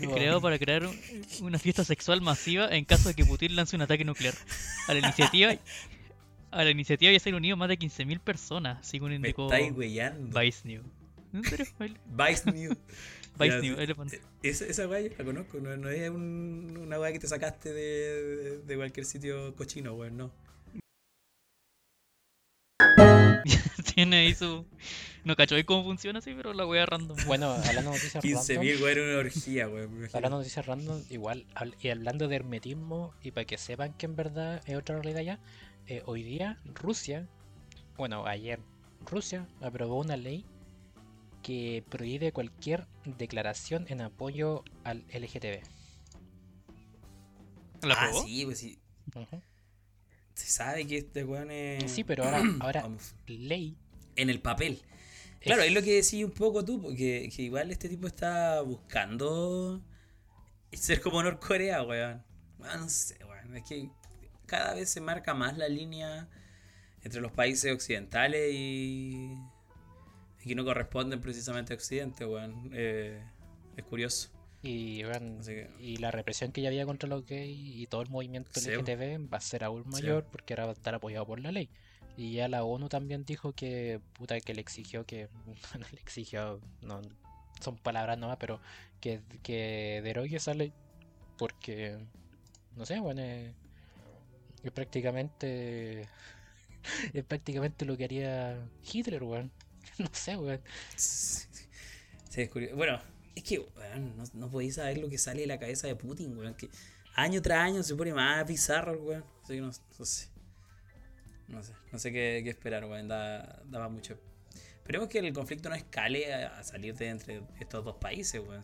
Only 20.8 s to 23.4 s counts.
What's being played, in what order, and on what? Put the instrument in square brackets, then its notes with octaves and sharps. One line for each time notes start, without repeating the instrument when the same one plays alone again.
[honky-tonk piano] G#6
[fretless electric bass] G#2 B2 G#3 [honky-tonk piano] G#4 D#5 E5